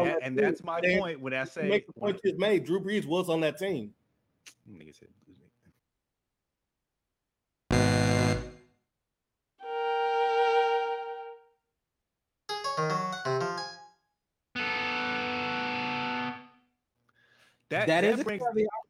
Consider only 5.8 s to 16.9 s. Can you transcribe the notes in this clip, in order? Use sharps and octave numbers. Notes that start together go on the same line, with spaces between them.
G#1 B2 C7
A#4 G5
G#4
C#5
D#3
F#3
F#5
C3
F3
G#5
B3 A4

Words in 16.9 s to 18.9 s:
that that is a caveat.